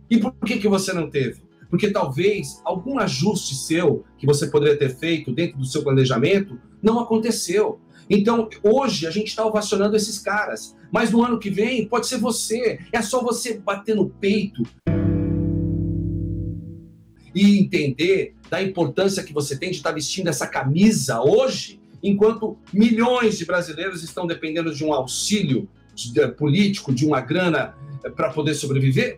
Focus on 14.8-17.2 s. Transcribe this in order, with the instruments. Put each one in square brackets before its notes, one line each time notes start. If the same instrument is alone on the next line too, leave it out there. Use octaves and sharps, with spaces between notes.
[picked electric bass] A1 G2 E3